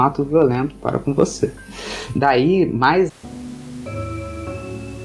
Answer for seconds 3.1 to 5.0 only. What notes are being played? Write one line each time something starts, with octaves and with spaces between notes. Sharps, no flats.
D2 B2 B3
D#2 G#2 E4 C#5 E6 D7
C#2 F#2 A2 C#4 F#4 E7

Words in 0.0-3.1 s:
ato violento para com você. Daí, mais